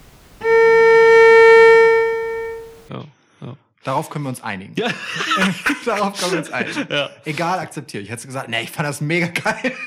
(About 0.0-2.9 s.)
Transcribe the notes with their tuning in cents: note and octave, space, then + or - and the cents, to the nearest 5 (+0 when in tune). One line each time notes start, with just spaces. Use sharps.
A#4 -45